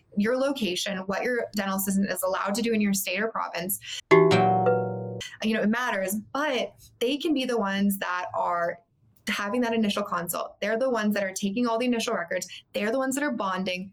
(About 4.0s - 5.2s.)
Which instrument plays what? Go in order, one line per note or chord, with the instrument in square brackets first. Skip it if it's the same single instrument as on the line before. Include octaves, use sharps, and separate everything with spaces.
[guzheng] E3 [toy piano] D#4 F#4 G4
[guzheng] A#2 F#3 G5
[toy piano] B4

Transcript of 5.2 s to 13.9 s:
you know, it matters. But they can be the ones that are having that initial consult. They're the ones that are taking all the initial records. They're the ones that are bonding.